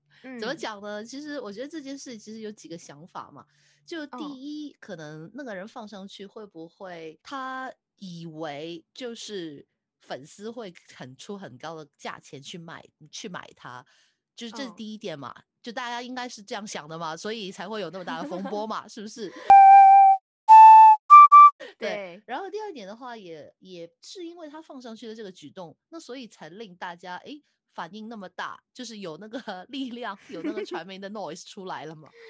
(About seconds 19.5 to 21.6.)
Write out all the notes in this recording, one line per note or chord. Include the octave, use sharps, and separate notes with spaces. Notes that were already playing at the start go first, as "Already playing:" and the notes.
Already playing: G5
A5
D6
D6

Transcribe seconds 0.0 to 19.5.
怎么讲呢？其实我觉得这件事其实有几个想法嘛。就第一，可能那个人放上去会不会他以为就是粉丝会很出很高的价钱去买去买它，就是这是第一点嘛。就大家应该是这样想的嘛，所以才会有那么大的风波嘛，是不是？